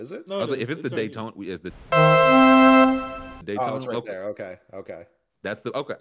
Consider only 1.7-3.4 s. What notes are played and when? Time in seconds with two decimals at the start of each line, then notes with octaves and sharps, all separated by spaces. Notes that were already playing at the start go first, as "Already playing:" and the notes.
1.92 D#3 C5 E5
2.24 C4